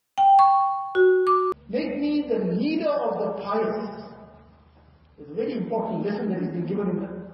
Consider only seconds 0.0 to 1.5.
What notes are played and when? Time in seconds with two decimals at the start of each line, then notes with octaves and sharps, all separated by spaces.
0.18 G5
0.39 C#6
0.95 F#4
1.27 D6